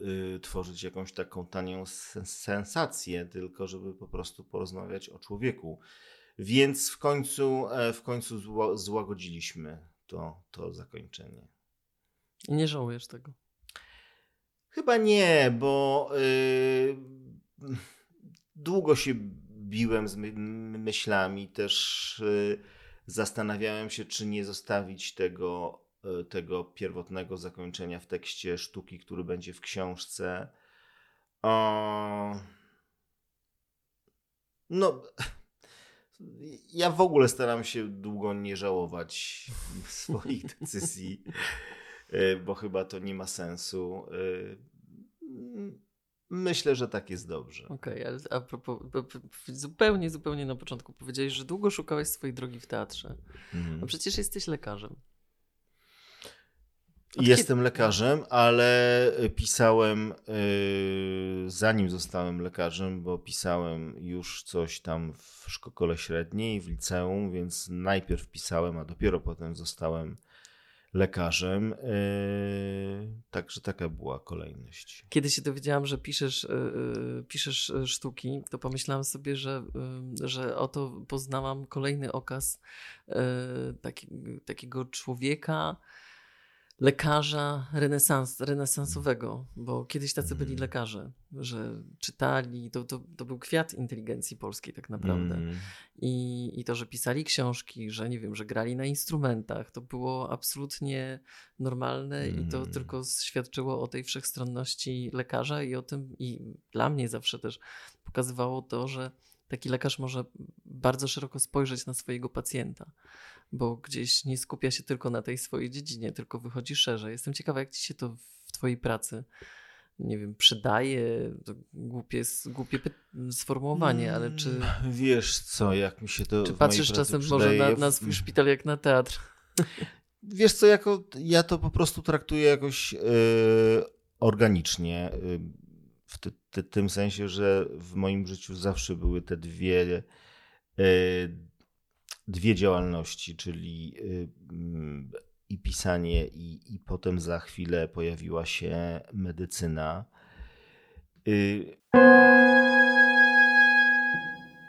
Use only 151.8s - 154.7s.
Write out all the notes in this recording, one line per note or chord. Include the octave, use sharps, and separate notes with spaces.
B3 C5 G#5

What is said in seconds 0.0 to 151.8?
y, tworzyć jakąś taką tanią sensację, tylko żeby po prostu porozmawiać o człowieku. Więc w końcu, e, w końcu złagodziliśmy to, to zakończenie. I nie żałujesz tego? Chyba nie, bo yy, długo się biłem z my myślami, też yy, zastanawiałem się, czy nie zostawić tego, yy, tego pierwotnego zakończenia w tekście sztuki, który będzie w książce. O... No ja w ogóle staram się długo nie żałować swoich decyzji, e, bo chyba to nie ma sensu. Myślę, że tak jest dobrze. Okej, okay, ale a propos, zupełnie, zupełnie na początku powiedziałeś, że długo szukałeś swojej drogi w teatrze. Mhm. A przecież jesteś lekarzem. Jestem lekarzem, ale pisałem yy, zanim zostałem lekarzem, bo pisałem już coś tam w szkole średniej, w liceum, więc najpierw pisałem, a dopiero potem zostałem lekarzem. Yy, także taka była kolejność. Kiedy się dowiedziałam, że piszesz, yy, piszesz sztuki, to pomyślałam sobie, że, yy, że oto poznałam kolejny okaz yy, taki, takiego człowieka, lekarza renesans, renesansowego, bo kiedyś tacy byli mm. lekarze, że czytali, to, to, to był kwiat inteligencji polskiej tak naprawdę. Mm. I, I to, że pisali książki, że nie wiem, że grali na instrumentach, to było absolutnie normalne mm. i to mm. tylko świadczyło o tej wszechstronności lekarza i o tym, i dla mnie zawsze też pokazywało to, że taki lekarz może bardzo szeroko spojrzeć na swojego pacjenta, bo gdzieś nie skupia się tylko na tej swojej dziedzinie, tylko wychodzi szerzej. Jestem ciekawa, jak ci się to w twojej pracy, nie wiem, przydaje. To głupie, głupie sformułowanie, ale czy. Mm, wiesz co, jak mi się to. Czy patrzysz czasem może na, na swój szpital jak na teatr? Wiesz co, jako, ja to po prostu traktuję jakoś yy, organicznie. Yy, w ty, ty, tym sensie, że w moim życiu zawsze były te dwie, e, dwie działalności, czyli e, i pisanie, i, i potem za chwilę pojawiła się medycyna. E,